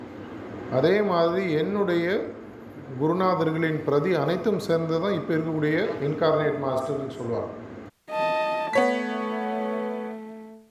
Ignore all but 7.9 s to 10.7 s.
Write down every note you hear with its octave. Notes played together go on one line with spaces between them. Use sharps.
D#5 A5
A3 B3 C#5 B6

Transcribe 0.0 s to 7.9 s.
அதே மாதிரி என்னுடைய குருநாதர்களின் பிரதி அனைத்தும் சேர்ந்து தான் இப்போ இருக்கக்கூடிய இன்கார்னேட் மாஸ்டர்னு சொல்லுவார்